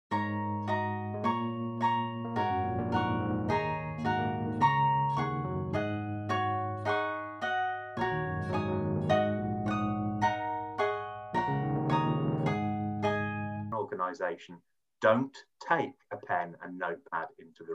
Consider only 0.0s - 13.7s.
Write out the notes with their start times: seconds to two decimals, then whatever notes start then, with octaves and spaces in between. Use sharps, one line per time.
0.11 G#2 G#3 A#4 C#5 A#5
0.68 F#4 D#5 A#5
1.14 G#3
1.23 A#2 A#3 C#5 A#5 C#6
1.81 C#5 A#5 C#6
2.25 A#3
2.36 G#2 G#3 F#4 A#4 C#5 F#5
2.50 F#2 F#3
2.64 A#1 A#2
2.78 A#1 A#2
2.92 G#2 A#4 F#5 C#6
3.20 G#2
3.48 D#2 D#3 D#4 G#4 C#5 A#5
3.98 A#3
4.05 G#2 G#3 F#4 A#4 F#5
4.18 A#2 A#3
4.47 D#2 D#3
4.60 C#2 C#3 A#4 C#5 A#5 C#6
5.17 D#2 D#3 G#4 F#5 C#6
5.44 F#2 F#3
5.73 G#2 G#4 D#5 F#5
6.29 F#4 C#5 F#5 C#6
6.85 D#4 G#4 F#5 C#6
7.41 F#4 D#5 F#5
7.97 A#1 A#2 F#4 A#4 C#5
8.11 D#2 D#3
8.25 F#2 F#3
8.39 G#2 G#3
8.50 F#3
8.53 G#2 G#3 C#5 G#5 D#6
8.68 F#2 F#3
8.81 D#2 D#3
8.96 D#2 D#3
9.09 G#2 G#3 F#4 D#5 F#5 D#6
9.37 A#1 A#2
9.66 G#2 C#5 F#5 D#6
10.21 D#4 A#4 F#5 A#5
10.78 G#4 D#5 F#5 C#6
11.34 A#1 A#2 A#4 C#5 F#5
11.48 C#2 C#3
11.62 D#2 D#3
11.76 D#2 D#3
11.90 D#2 D#3 C#5 A#5 D#6
12.04 A#1 A#2
12.18 C#2 C#3
12.32 D#2 D#3
12.46 G#2 G#3 G#4 F#5 D#6
13.03 G#4 D#5 G#5 D#6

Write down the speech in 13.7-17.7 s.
organization, don't take a pen and notepad into the